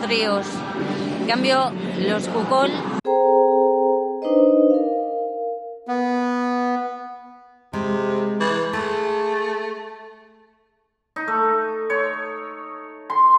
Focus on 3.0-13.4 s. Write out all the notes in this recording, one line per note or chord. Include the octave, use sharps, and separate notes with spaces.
C4 G#4 A4 C5 G5 A#5
D4 D#4 B4 C5 D#5
A#4 F5
B3
C3 G#3
E3
A3 G#4
D#4
A3
C#5
C6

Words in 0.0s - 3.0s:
tríos. En cambio, los cucol